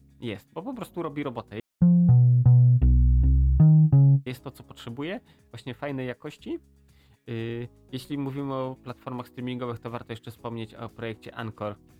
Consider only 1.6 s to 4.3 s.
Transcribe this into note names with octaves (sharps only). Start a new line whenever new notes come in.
F3
B2
B2
B1
C2
D#3
C#3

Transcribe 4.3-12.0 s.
Jest to, co potrzebuje, właśnie fajnej jakości. Y, Jeśli mówimy o platformach streamingowych, to warto jeszcze wspomnieć o projekcie Anchor